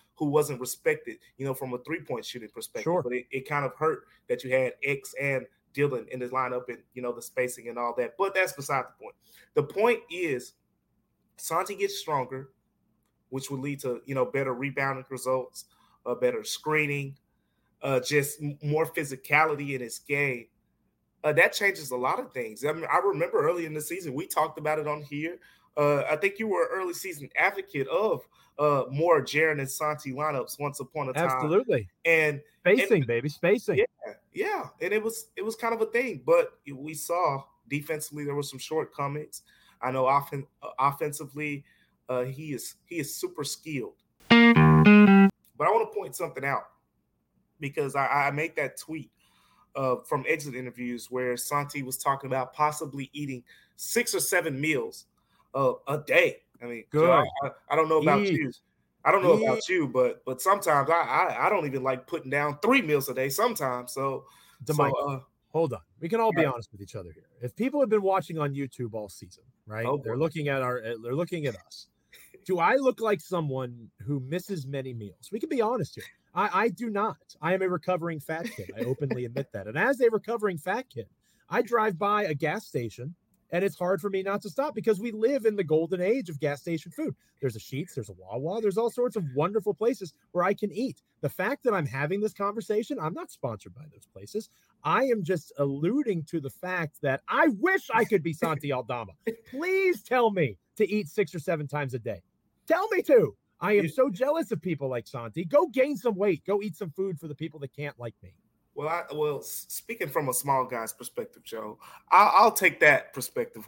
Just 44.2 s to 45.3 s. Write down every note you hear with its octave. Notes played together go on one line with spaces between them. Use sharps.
A#3
D#2
G#3
G3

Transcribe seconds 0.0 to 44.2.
who wasn't respected, you know, from a three point shooting perspective. Sure. But it, it kind of hurt that you had X and Dillon in his lineup and, you know, the spacing and all that. But that's beside the point. The point is Santi gets stronger, which would lead to, you know, better rebounding results, a better screening, uh, just more physicality in his game. Uh, that changes a lot of things. I mean, I remember early in the season we talked about it on here. Uh, I think you were an early season advocate of uh, more Jaren and Santi lineups once upon a time. Absolutely. And spacing, and, baby, spacing. Yeah, yeah. And it was it was kind of a thing, but we saw defensively there were some shortcomings. I know offen- uh, offensively, uh, he is he is super skilled.